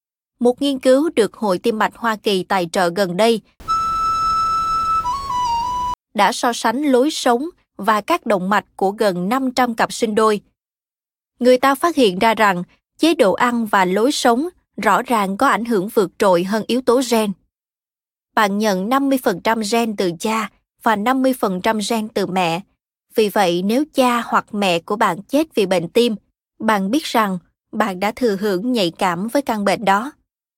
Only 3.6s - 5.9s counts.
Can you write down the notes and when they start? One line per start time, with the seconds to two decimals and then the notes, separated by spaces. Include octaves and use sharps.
3.68 E6
5.04 B5
5.13 C#6
5.30 B5
5.46 A#5
5.63 B5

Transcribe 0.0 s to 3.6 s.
Một nghiên cứu được Hội Tim mạch Hoa Kỳ tài trợ gần đây